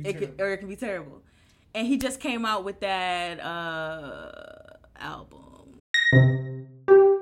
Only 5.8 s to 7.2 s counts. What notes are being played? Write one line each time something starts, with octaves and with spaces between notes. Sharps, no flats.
A#6
C3
G4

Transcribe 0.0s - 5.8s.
be could, terrible. or it could be terrible. And he just came out with that uh album